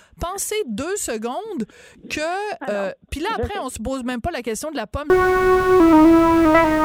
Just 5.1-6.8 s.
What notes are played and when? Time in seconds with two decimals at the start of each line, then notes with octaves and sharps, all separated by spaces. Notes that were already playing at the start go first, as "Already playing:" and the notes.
Already playing: F#4
5.80 E4
5.93 D#4
6.05 E4
6.45 D#4
6.55 E4
6.64 D#4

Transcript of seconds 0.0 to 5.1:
penser deux secondes que euh, puis là après on se pose même pas la question de la pomme